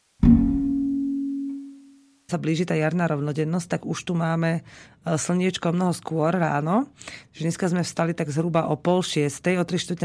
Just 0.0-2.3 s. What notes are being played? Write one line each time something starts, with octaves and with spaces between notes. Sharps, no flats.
A#3 C#4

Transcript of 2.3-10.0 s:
sa blíži tá jarná rovnodennosť, tak už tu máme e, slniečko mnoho skôr ráno. Že dneska sme vstali tak zhruba o pol šiestej, o tri štvrte